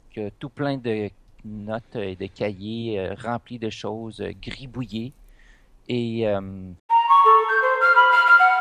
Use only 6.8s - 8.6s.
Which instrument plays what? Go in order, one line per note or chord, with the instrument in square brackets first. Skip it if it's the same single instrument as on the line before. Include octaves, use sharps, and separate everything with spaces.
[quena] A#5
C#6
A4
G6
C5
F6
B5
F6
F6
F#5